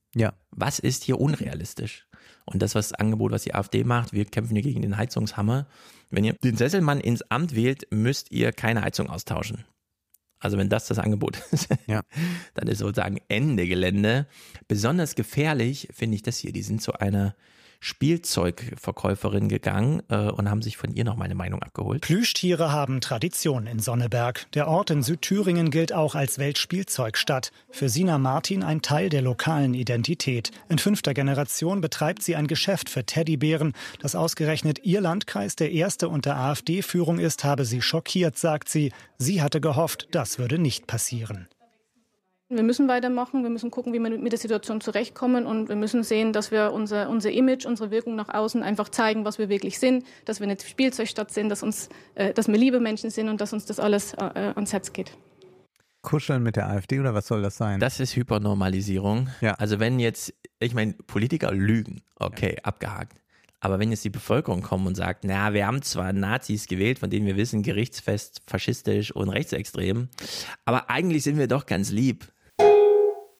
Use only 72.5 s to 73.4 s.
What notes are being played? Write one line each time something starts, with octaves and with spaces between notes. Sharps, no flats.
G4 G#4 B4 F5 G5 G#5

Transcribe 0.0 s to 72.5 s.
Ja. Was ist hier unrealistisch? Und das, was das Angebot, was die AfD macht, wir kämpfen hier gegen den Heizungshammer. Wenn ihr den Sesselmann ins Amt wählt, müsst ihr keine Heizung austauschen. Also wenn das das Angebot ist, ja. dann ist sozusagen Ende Gelände. Besonders gefährlich finde ich das hier. Die sind zu einer Spielzeugverkäuferin gegangen äh, und haben sich von ihr noch meine Meinung abgeholt. Plüschtiere haben Tradition in Sonneberg. Der Ort in Südthüringen gilt auch als Weltspielzeugstadt. Für Sina Martin ein Teil der lokalen Identität. In fünfter Generation betreibt sie ein Geschäft für Teddybären. Dass ausgerechnet ihr Landkreis der erste unter AfD-Führung ist, habe sie schockiert, sagt sie. Sie hatte gehofft, das würde nicht passieren. Wir müssen weitermachen, wir müssen gucken, wie wir mit der Situation zurechtkommen und wir müssen sehen, dass wir unser, unser Image, unsere Wirkung nach außen einfach zeigen, was wir wirklich sind, dass wir eine Spielzeugstadt sind, dass, uns, äh, dass wir liebe Menschen sind und dass uns das alles äh, ans Herz geht. Kuscheln mit der AfD oder was soll das sein? Das ist Hypernormalisierung. Ja. Also wenn jetzt, ich meine, Politiker lügen, okay, ja. abgehakt. Aber wenn jetzt die Bevölkerung kommt und sagt, na, wir haben zwar Nazis gewählt, von denen wir wissen, gerichtsfest, faschistisch und rechtsextrem, aber eigentlich sind wir doch ganz lieb.